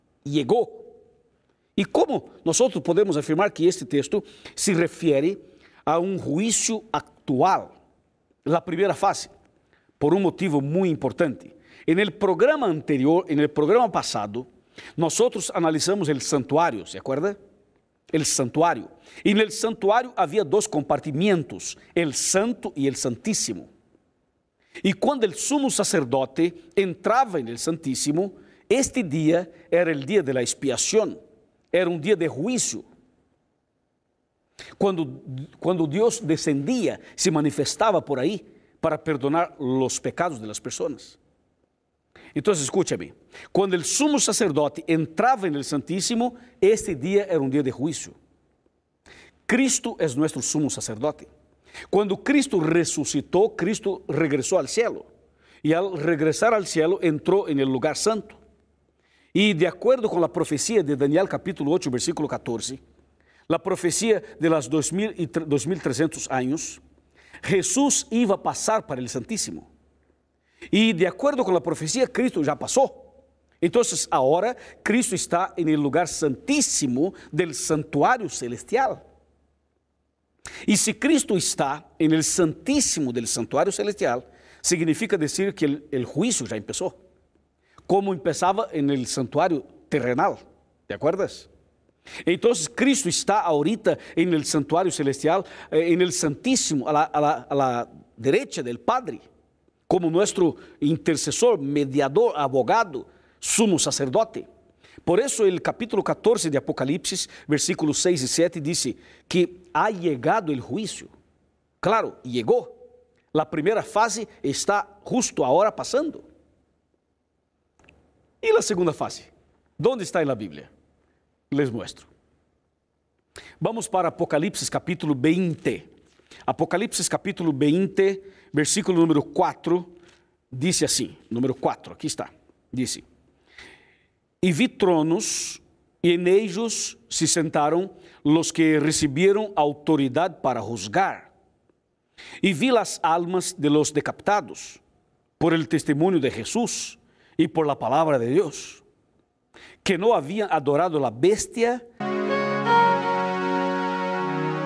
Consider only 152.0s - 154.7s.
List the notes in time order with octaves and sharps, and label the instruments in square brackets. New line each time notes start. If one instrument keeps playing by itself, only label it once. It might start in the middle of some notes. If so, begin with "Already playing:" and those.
Already playing: [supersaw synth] C#3 G#3 F#4
[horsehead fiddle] C#5
[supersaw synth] F#3 C#4 F#4 [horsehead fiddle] A#4
[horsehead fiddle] A#4
A#4
[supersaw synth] D#3 F#3 C#4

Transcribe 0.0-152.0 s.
llegou. E como nós podemos afirmar que este texto se refere a um juízo actual, a primeira fase, por um motivo muito importante. En el programa anterior, en el programa passado, nós analisamos o santuário, ¿se acuerda? El santuário. E no santuário havia dois compartimentos, el santo e el santíssimo. E quando o sumo sacerdote entrava no Santíssimo, este dia era o dia da expiação, era um dia de juízo. Quando, quando Deus descendia, se manifestava por aí para perdonar os pecados das pessoas. Então, escute-me: quando o sumo sacerdote entrava no Santíssimo, este dia era um dia de juízo. Cristo é nosso sumo sacerdote. Quando Cristo ressuscitou, Cristo regressou ao cielo. E ao regressar ao cielo, entrou em el lugar santo. E de acordo com a profecia de Daniel capítulo 8, versículo 14, a profecia de las 2300 anos, Jesus iba a passar para o Santíssimo. E de acordo com a profecia, Cristo já passou. Então, agora Cristo está em el lugar santíssimo del santuário celestial. E se Cristo está em el santíssimo del santuário celestial, significa dizer que o juízo já começou, como começava em el santuário terrenal, ¿te acuerdas? Então Cristo está ahorita en el santuario celestial, eh, en el Santísimo, a la, a, la, a la, derecha del Padre, como nuestro intercesor, mediador, abogado, sumo sacerdote. Por eso el capítulo 14 de Apocalipsis, versículos 6 y 7, dice que ha llegado el juicio. Claro, llegó. La primera fase está justo ahora pasando. ¿Y la segunda fase? ¿Dónde está en la Biblia? Les muestro. Vamos para Apocalipse capítulo 20. Apocalipse capítulo 20, versículo número 4, dice assim, número 4, aqui está. Dice: E vi tronos, e en se sentaram los que recibieron autoridade para juzgar. E vi las almas de los decapitados por el testimonio de Jesús y por la palabra de Dios que no habían adorado la bestia